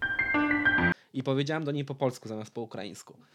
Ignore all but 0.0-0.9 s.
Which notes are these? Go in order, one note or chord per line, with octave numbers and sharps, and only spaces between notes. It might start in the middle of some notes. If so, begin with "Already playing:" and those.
G6
C7
D4
B6
G6
F2